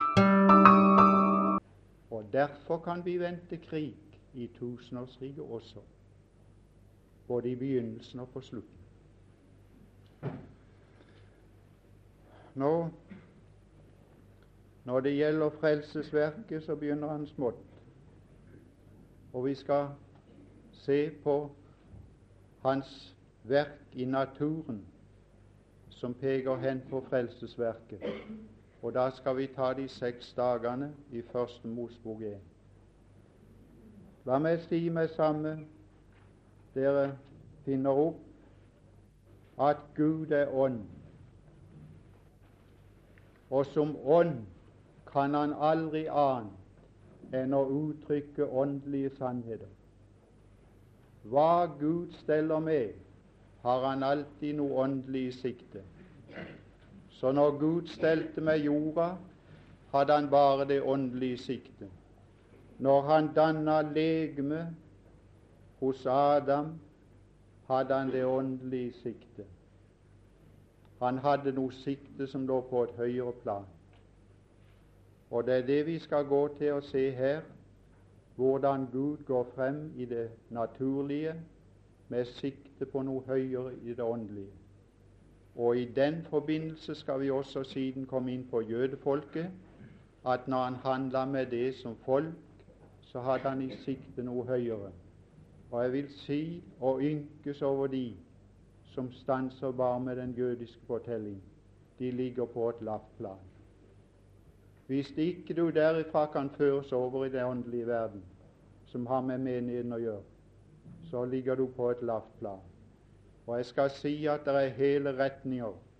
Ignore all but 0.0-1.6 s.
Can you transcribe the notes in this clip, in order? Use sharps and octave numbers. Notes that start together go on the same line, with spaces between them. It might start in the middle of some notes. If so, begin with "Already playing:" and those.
Already playing: D6 E6
G3
D6 E6
C#6 D#6
D6 E6